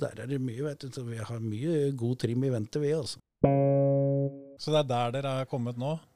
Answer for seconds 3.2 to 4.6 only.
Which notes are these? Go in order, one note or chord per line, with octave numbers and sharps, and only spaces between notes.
C#3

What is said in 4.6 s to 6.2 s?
Så det er der dere er kommet nå?